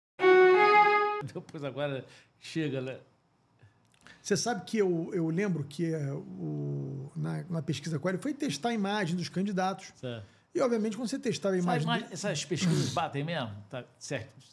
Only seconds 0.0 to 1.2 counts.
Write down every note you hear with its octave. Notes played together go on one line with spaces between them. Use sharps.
F#4
G#4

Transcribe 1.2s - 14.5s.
Depois agora chega, né? Você sabe que eu, eu lembro que é, o, na, na pesquisa quali foi testar a imagem dos candidatos. Certo. E, obviamente, quando você testava a Essa imagem... do- essas pesquisas batem mesmo? Tá certo.